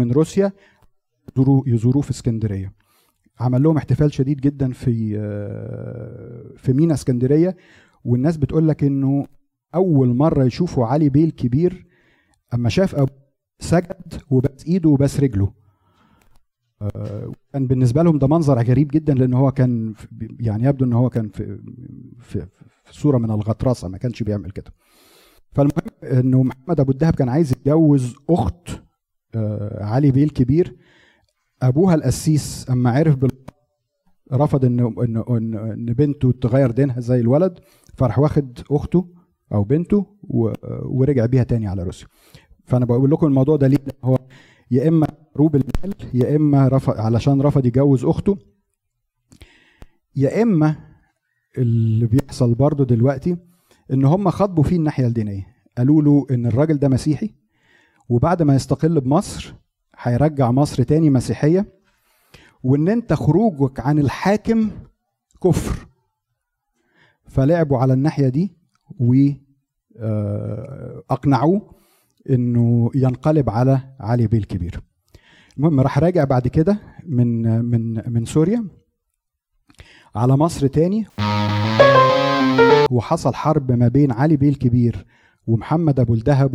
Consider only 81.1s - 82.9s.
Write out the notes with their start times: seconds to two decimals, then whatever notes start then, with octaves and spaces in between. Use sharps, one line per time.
81.19 G#2
81.49 G#2
81.64 A2
81.79 C3 C#5
81.95 C5
82.09 C#3
82.40 C3
82.58 A#4
82.69 D3 A4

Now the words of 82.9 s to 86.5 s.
وحصل حرب ما بين علي بيه الكبير ومحمد أبو الدهب